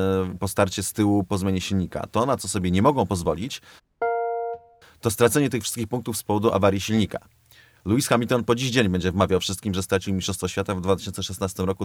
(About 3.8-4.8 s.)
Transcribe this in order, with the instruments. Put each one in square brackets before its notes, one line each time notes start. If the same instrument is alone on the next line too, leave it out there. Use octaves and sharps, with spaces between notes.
[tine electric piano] A#4 F5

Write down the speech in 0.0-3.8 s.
e, po starcie z tyłu, po zmianie silnika. To, na co sobie nie mogą pozwolić,